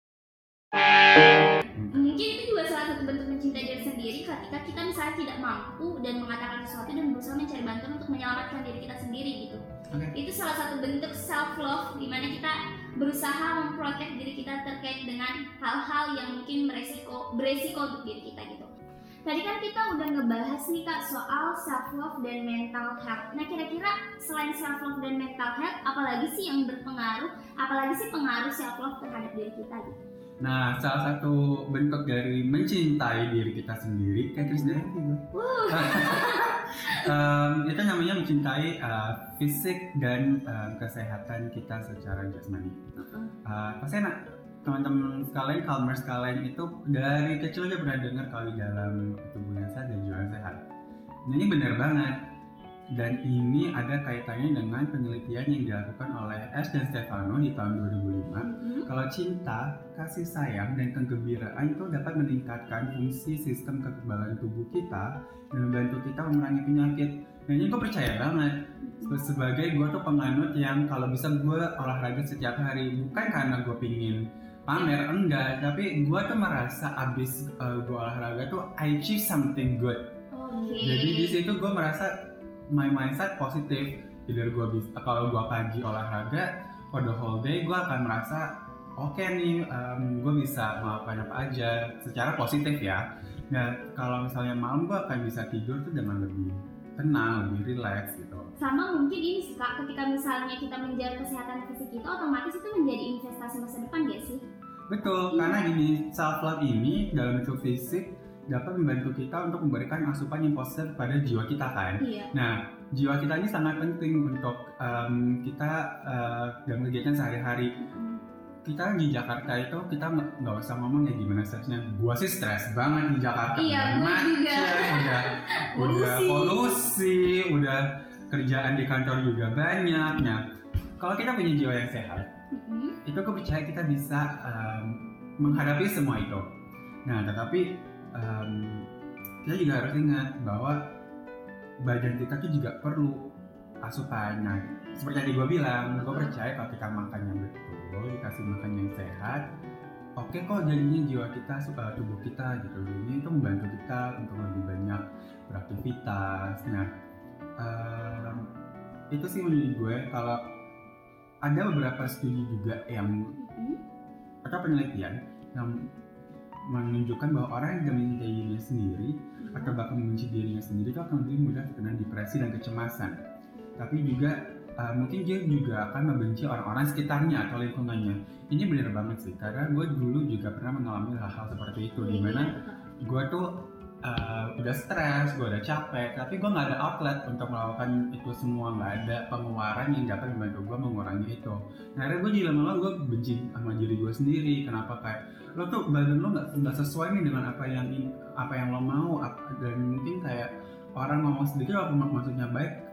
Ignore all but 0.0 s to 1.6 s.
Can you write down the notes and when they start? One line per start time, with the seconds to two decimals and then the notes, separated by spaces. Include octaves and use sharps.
0.75 D3 G3 G#5
1.16 D#3